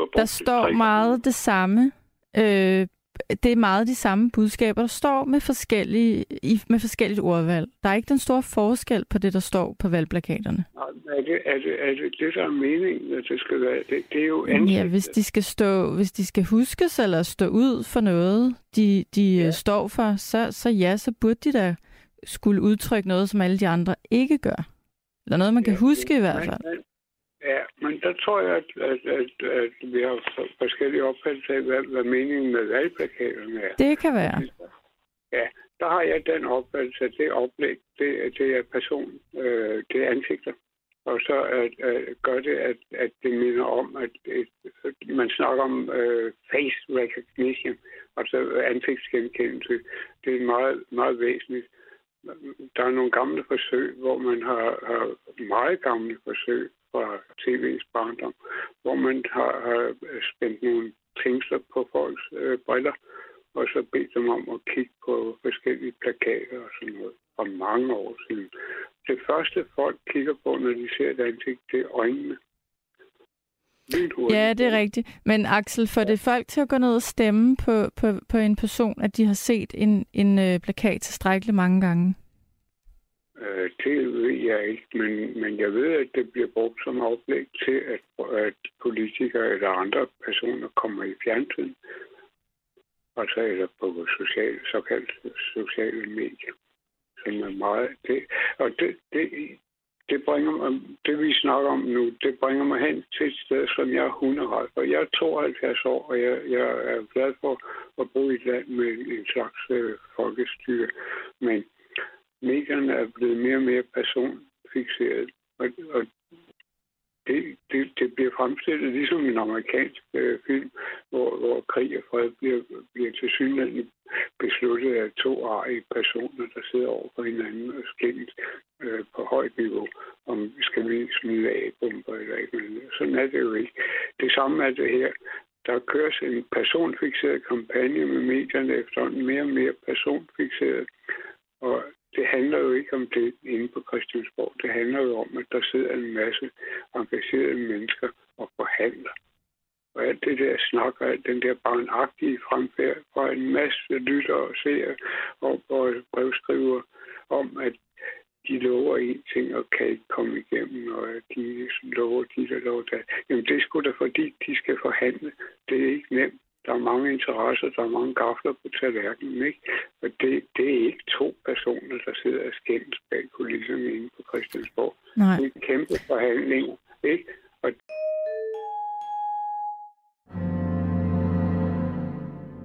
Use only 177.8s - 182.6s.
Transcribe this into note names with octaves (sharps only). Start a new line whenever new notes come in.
D#5
A4
G#5
G#5
F#1 D3 F3 A3 B3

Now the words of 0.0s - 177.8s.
har der står meget det samme. Øh, det er meget de samme budskaber, der står med, forskellige, med forskelligt ordvalg. Der er ikke den store forskel på det, der står på valgplakaterne. Nej, er det, er det, er det, det der er meningen, at det skal være? Det, det er jo ansigtet. Ja, hvis de skal stå, hvis de skal huskes eller stå ud for noget, de, de ja. står for, så, så ja, så burde de da skulle udtrykke noget, som alle de andre ikke gør. Eller noget, man kan ja, huske i hvert fald. Man, Ja, men der tror jeg, at, at, at, at vi har forskellige opfattelser af, hvad, hvad meningen med valgplakaterne er. Det kan være. Ja, der har jeg den opfattelse, at det oplæg, det, det er person, øh, det er ansigter. Og så at, at gør det, at, at det minder om, at et, man snakker om øh, face recognition, altså ansigtsgenkendelse. Det er meget, meget væsentligt. Der er nogle gamle forsøg, hvor man har, har meget gamle forsøg, fra tv's barndom, hvor man har, har spændt nogle tændsler på folks øh, briller, og så bedt dem om at kigge på forskellige plakater og sådan noget for mange år siden. Det første folk kigger på, når de ser et ansigt, det er øjnene. Ja, det er rigtigt. Men Axel, får det folk til at gå ned og stemme på, på, på en person, at de har set en, en øh, plakat tilstrækkeligt mange gange? Øh, det ved jeg ikke, men, men jeg ved, at det bliver brugt som oplæg til, at, at politikere eller andre personer kommer i fjernsyn, så eller på sociale, såkaldte sociale medier, som er meget... Det, og det, det, det bringer mig, det vi snakker om nu, det bringer mig hen til et sted, som jeg er hunderet. Og jeg er 72 år, og jeg, jeg er glad for at bo i et land med en slags øh, folkestyre. Men medierne er blevet mere og mere personfixeret. Og, og det, det, det bliver fremstillet ligesom en amerikansk øh, film, hvor, hvor krig og fred bliver, bliver til synligheden besluttet af to arige personer, der sidder over for hinanden og skændes øh, på højt niveau, om skal vi smide A-bomber eller ikke. Sådan er det jo ikke. Det samme er det her. Der køres en personfixeret kampagne med medierne efterhånden mere og mere personfixeret. Og det handler jo ikke om det inde på Christiansborg. Det handler jo om, at der sidder en masse engagerede mennesker og forhandler. Og alt det der snakker, den der barnagtige fremfærd fra en masse lytter og ser og, og brevskriver om, at de lover en ting og kan ikke komme igennem, og at de ligesom lover de der lover der. Jamen det er sgu da fordi, de skal forhandle. Det er ikke nemt. Der er mange interesser, der er mange gafler på tallerkenen, ikke? Og det, det er ikke to personer, der sidder og skændes bag kulisserne inde på Christiansborg. Nej. Det er en kæmpe forhandling, ikke? Og